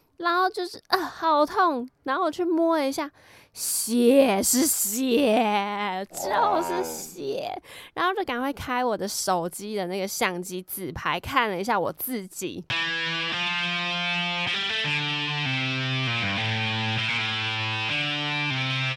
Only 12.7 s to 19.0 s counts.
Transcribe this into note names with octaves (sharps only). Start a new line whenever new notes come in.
E3
F3
F3
G3
A3
D3
C3
A#2
G2
A2
A2
A#2
A2
D3
C3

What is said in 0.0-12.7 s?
然后就是啊，好痛！然后我去摸一下，血是血，就是血。然后就赶快开我的手机的那个相机自拍，看了一下我自己，